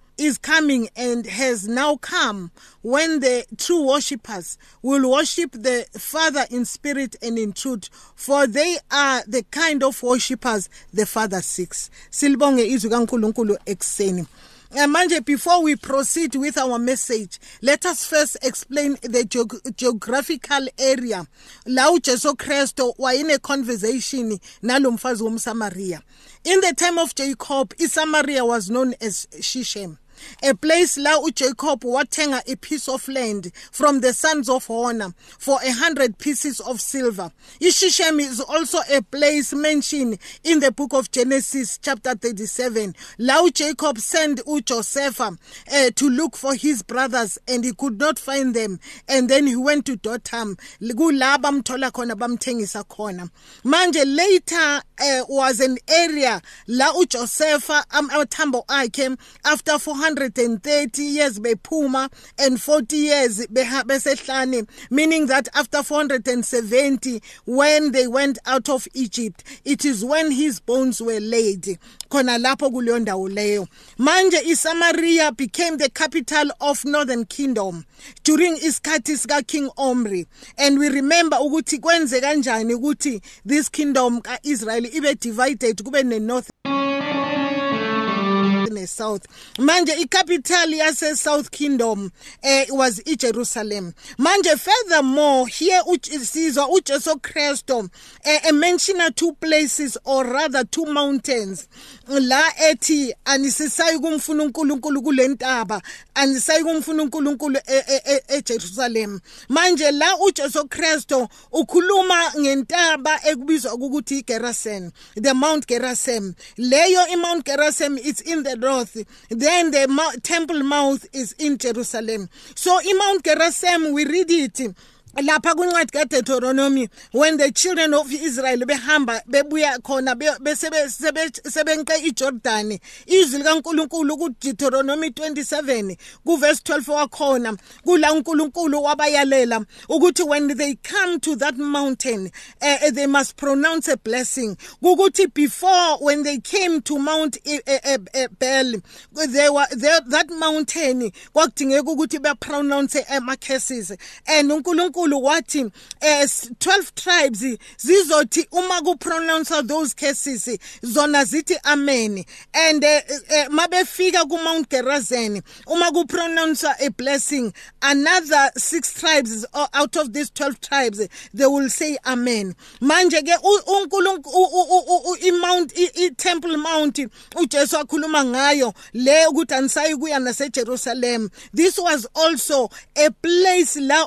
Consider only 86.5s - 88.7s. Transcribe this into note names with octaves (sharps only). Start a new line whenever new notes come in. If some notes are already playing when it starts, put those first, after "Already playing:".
C#4
D4
C#4
D4
C#4
A3
G3
G3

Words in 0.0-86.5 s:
is coming and has now come when the true worshippers will worship the Father in spirit and in truth, for they are the kind of worshippers the Father seeks. Silbonge izwi kaNkulunkulu ekseni. And uh, manje, before we proceed with our message, let us first explain the geog geographical area. La uJesu Kristo wayine conversation nalo mfazi womSamaria. In the time of Jacob, Samaria was known as Shechem. A place la uJacob wathenga a piece of land from the sons of Honor for a hundred pieces of silver. Ishishim is also a place mentioned in the book of Genesis chapter 37. La sent uJoseph uh, to look for his brothers and he could not find them and then he went to Dotham kulaba bamthola khona bamthengisa khona manje later uh, was an area la uJoseph amathambo akhe after 400 430 years bephuma and 40 years besehlane meaning that after 470 when they went out of Egypt it is when his bones were laid. Khona lapho kuleyo ndawo leyo. Manje iSamaria became the capital of northern kingdom during isikhathi sika King Omri. And we remember ukuthi kwenze kanjani ukuthi this kingdom kaIsrael ibe divided kube ne north